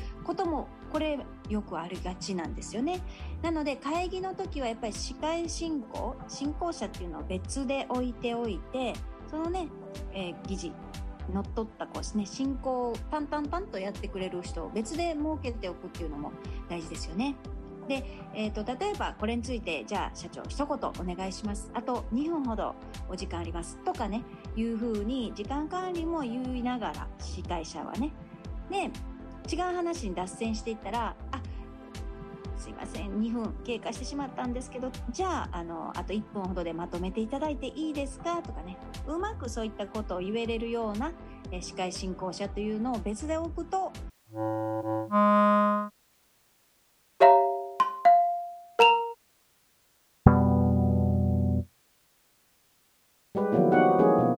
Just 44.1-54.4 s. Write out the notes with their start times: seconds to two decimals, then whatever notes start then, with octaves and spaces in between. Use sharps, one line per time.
44.29 A2
44.83 A2
45.09 G#3
47.20 G4 C#5 E5 F5 A#5
47.80 C6
48.05 F5
48.79 A#4 A#5 E7 F7
50.26 F2 B2 G3 B3
53.35 G3 G#3 G4 B4
53.52 D#3 F3 F#3 A#3 B3 E4
53.72 B3 D#4 F#4 G4 B4 F#5
53.99 F3 G#3 A#3 C#4 E4 G#4
54.18 B2 A#3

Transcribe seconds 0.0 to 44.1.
こともこれよくありがちなんですよね。なので会議の時はやっぱり司会進行、進行者っていうのを別で置いておいて、そのね、えー、議事、乗っ取ったこうですね、進行をタンタンタンとやってくれる人を別で設けておくっていうのも大事ですよね。で、えーと、例えばこれについてじゃあ社長一言お願いしますあと2分ほど お時間ありますとかねいうふうに時間管理も言いながら司会者はねで違う話に脱線していったらあ すいません2分経過してしまったんですけどじゃああのあと1分ほどでまとめていただいていいですかとかねうまくそういったことを言えれるような 司会進行者というのを別で置くと